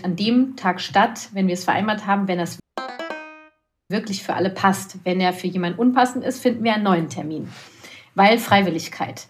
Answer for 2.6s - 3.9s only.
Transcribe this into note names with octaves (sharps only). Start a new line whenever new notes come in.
C4
B3
E4
D#4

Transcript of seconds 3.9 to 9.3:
wirklich für alle passt. Wenn er für jemanden unpassend ist, finden wir einen neuen Termin. Weil Freiwilligkeit.